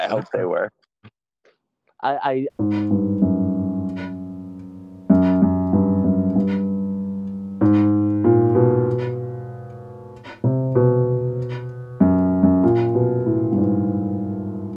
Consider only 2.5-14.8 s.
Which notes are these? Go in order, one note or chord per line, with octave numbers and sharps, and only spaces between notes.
G#2
G2
F#2
F#2
F#2
G2
F#2
G2
G#2
A#2
B2
C3
B2
F#2
F#2
A#2
B2
A2
G2
G#2